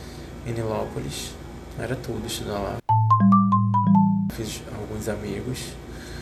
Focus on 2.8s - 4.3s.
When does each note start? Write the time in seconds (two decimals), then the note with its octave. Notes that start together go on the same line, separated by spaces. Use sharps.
2.89 A2 A5
3.11 C6
3.20 G3
3.32 D6
3.52 A2 C6
3.74 B5
3.84 E3 G3
3.95 A5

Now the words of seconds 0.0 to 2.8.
em Nilópolis. Era tudo estudar lá.